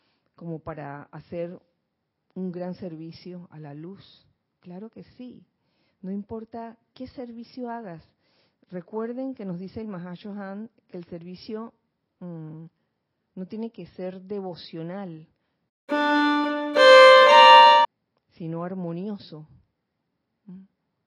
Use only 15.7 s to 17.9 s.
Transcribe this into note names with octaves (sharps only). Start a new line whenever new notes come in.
D4
C5 D5
D5 A#5